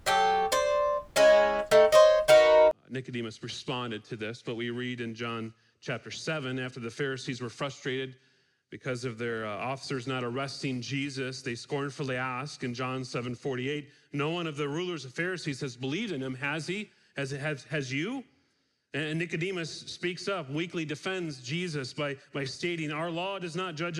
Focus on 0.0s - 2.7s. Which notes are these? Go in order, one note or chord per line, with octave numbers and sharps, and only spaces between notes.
F#3 G4 A4
C5 D5
G#3 C#4 E4
A3 D#4 G4
C5 C#5 D#5
D#4 F#4 A#4 B4